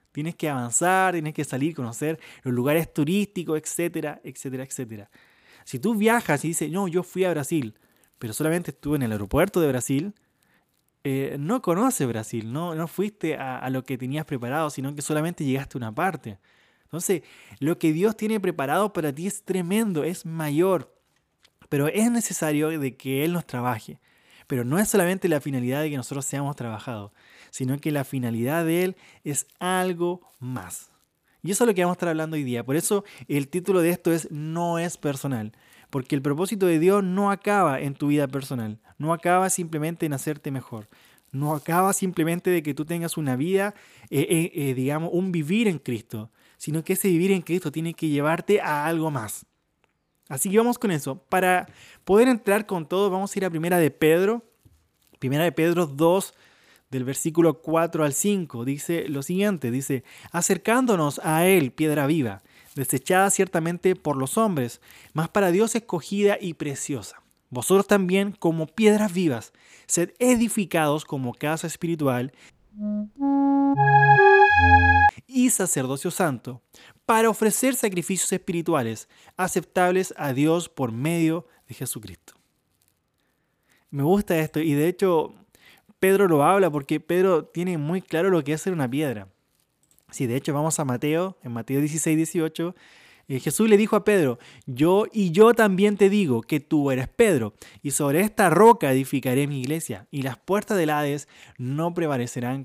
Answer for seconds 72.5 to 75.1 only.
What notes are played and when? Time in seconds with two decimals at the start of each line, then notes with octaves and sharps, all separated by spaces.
72.74 G#3
73.19 C#4
73.75 C#3 G#5
74.17 G4
74.51 F2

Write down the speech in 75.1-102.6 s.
y sacerdocio santo, para ofrecer sacrificios espirituales aceptables a Dios por medio de Jesucristo. Me gusta esto y de hecho Pedro lo habla porque Pedro tiene muy claro lo que es ser una piedra. Si de hecho vamos a Mateo, en Mateo 16, 18, eh, Jesús le dijo a Pedro, yo y yo también te digo que tú eres Pedro, y sobre esta roca edificaré mi iglesia, y las puertas del Hades no prevalecerán